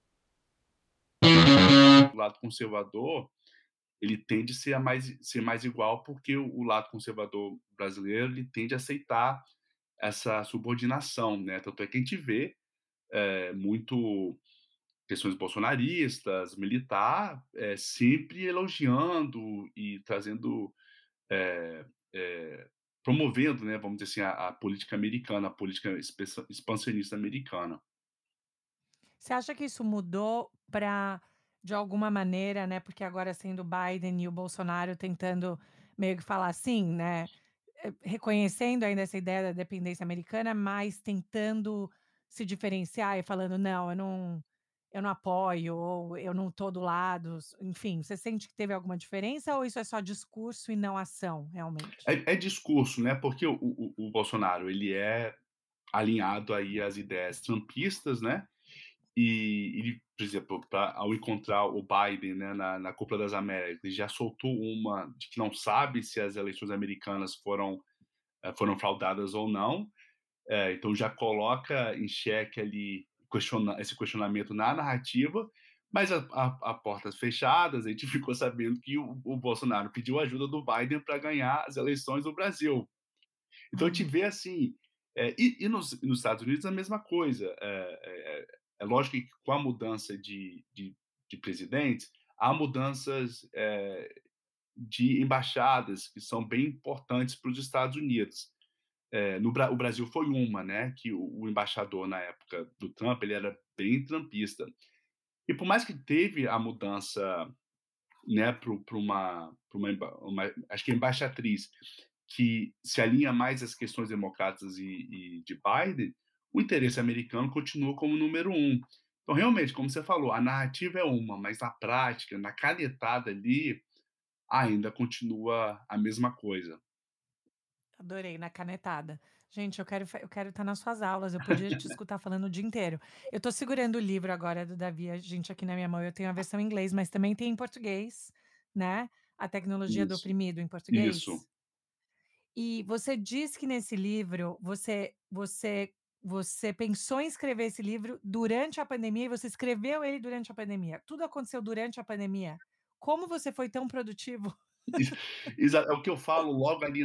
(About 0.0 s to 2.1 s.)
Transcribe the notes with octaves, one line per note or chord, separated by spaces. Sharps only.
E3
E2
C#3
F#2
C#3